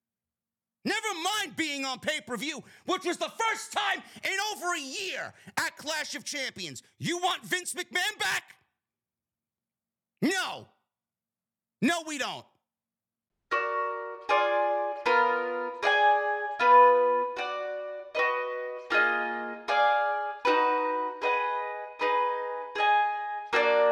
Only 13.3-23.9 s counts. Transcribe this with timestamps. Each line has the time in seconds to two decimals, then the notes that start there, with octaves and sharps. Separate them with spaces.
13.51 F#4 A#4 D5
14.29 F4 G#4 D5 G#5
15.06 B3 F4 A#4
15.83 G#4 D5 F5 G#5
16.59 B3 F4 B4
17.37 F#4 D5 F#5
18.15 F#4 B4 D#5
18.90 A#3 F4 G#4 D#5
19.68 G#4 D5 F5 G#5
20.45 D#4 F#4 B4
21.22 G#4 B4 D#5 F#5
21.99 D#4 G#4 B4 D#5
22.75 G#4 D#5 G#5
23.53 A#3 D4 F#4 D5